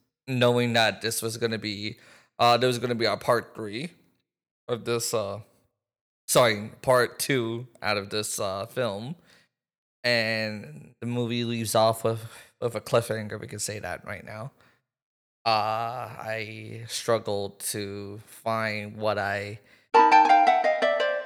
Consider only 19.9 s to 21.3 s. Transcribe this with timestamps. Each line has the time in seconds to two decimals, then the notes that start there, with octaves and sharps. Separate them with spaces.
19.94 D#4 F#4 A#4 A5 B5
20.12 G5 A5
20.25 G#5
20.29 F5 G5
20.47 E5 F#5
20.64 D#5 F5
20.82 D5 E5
21.00 C5 D5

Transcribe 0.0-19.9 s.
knowing that this was going to be, uh, there was going to be a part three of this, uh, sorry, part two out of this uh, film, and the movie leaves off with with a cliffhanger. We can say that right now. Uh, I struggled to find what I